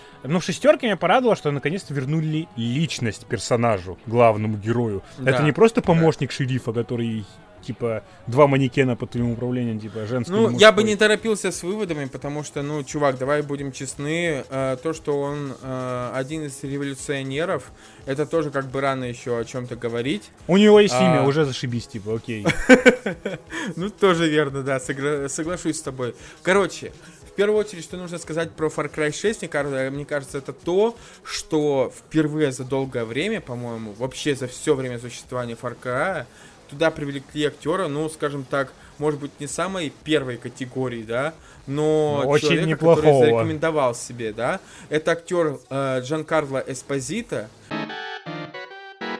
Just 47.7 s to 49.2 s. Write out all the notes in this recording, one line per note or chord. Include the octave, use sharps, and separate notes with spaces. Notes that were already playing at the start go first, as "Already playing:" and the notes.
D#3 G#3 A3 C#4 D#4 E4
G4 A4 F#5 G#5
D#3 F3 D4
F#4 B4 C#5
G4
G3 A#3 E4 F#4 G#4 B4